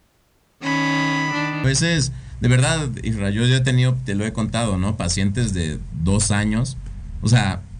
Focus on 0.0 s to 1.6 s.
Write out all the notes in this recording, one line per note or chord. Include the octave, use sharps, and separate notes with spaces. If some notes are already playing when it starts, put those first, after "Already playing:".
D#3 C#4 B5
D#3 D4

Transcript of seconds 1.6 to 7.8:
veces, de verdad, Isra, yo ya he tenido, te lo he contado, ¿no? Pacientes de dos años, o sea,